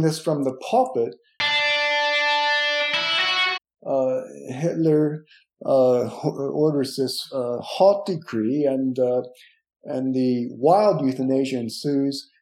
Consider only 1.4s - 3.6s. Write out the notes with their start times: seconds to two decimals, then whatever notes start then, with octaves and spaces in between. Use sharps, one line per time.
1.41 D4
2.94 E4
3.19 F#4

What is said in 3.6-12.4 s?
uh, Hitler uh, orders this uh, halt decree, and and the wild euthanasia ensues,